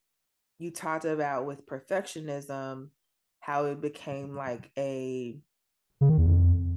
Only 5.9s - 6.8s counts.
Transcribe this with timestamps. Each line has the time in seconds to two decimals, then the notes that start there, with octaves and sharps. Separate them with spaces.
6.01 C#3
6.09 D#3
6.18 E2
6.26 F2